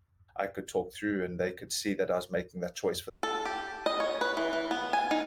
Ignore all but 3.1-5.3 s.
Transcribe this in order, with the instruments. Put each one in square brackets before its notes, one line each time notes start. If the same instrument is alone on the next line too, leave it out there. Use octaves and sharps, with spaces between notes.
[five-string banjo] A4
G4
D#5
C#5
B4
E3
E3
B3
G#5
D#4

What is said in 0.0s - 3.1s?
I could talk through and they could see that I was making that choice for